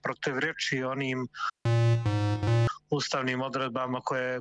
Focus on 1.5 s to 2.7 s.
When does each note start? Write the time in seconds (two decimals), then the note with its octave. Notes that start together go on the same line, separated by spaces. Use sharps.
1.65 A#2
2.06 G#2
2.42 G#2
2.47 A#2